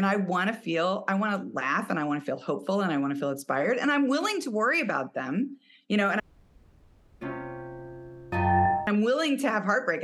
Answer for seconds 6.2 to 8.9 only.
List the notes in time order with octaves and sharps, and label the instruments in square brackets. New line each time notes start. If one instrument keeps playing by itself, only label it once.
[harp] C3 C#4 F4
[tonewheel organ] F#2 F4 A5 [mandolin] A3 C4 G4 [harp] D#5 A#5